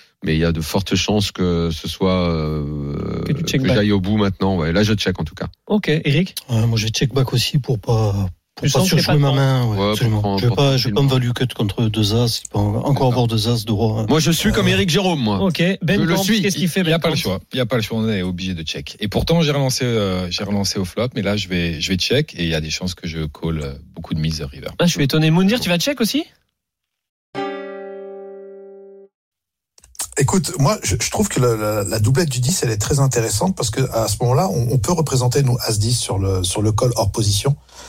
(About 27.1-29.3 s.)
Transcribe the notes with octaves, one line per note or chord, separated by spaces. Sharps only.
G3 C#4 G4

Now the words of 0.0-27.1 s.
Mais il y a de fortes chances que ce soit euh, Que tu check que back. j'aille au bout maintenant. Ouais, là, je check en tout cas. Ok, Eric? Ouais, moi, je vais check back aussi pour pas, pour pas surjouer ma main. Ouais, Ouais, absolument. prendre- je vais pour pas, je vais pas me value cut contre deux as. Encore avoir deux as de roi. hein. Moi, je suis comme Eric Jérôme, moi. Ok. Ben Je le suis. Qu'est-ce qu'il fait Il n'y a pas le choix. Il n'y a pas le choix. On est obligé de check. Et pourtant, j'ai relancé, euh, j'ai relancé au flop, mais là, je vais, je vais check et il y a des chances que je call euh, beaucoup de mises river. Ah, je suis étonné. Moundir, tu vas check aussi?